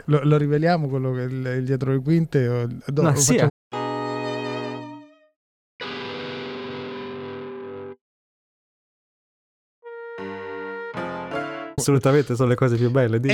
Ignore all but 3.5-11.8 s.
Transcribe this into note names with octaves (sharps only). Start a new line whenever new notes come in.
B2 D4 G#4 D#5 A#5
B3 G4 G#4 B4
A#4
G2
F1 F3 G#3
D3 E4 C#5 F5